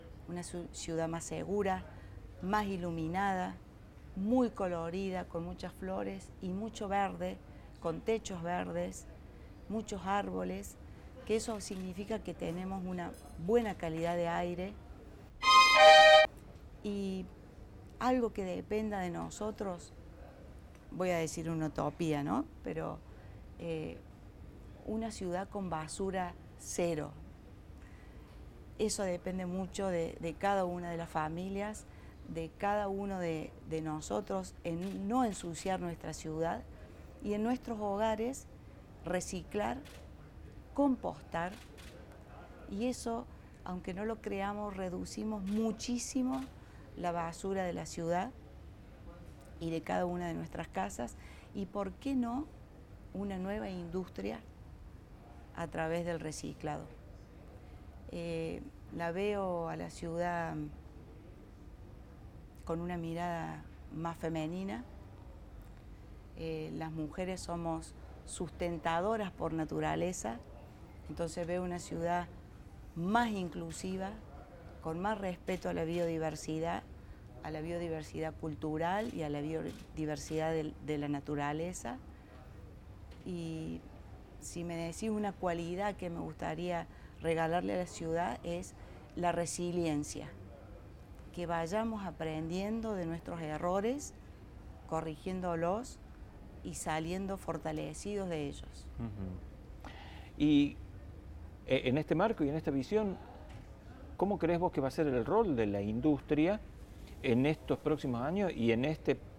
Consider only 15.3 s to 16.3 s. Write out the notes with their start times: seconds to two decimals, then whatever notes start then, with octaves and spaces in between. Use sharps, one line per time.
15.46 C6 D#6
15.78 D#5 G5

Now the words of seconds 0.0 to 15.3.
una ciudad más segura, más iluminada, muy colorida, con muchas flores y mucho verde, con techos verdes, muchos árboles, que eso significa que tenemos una buena calidad de aire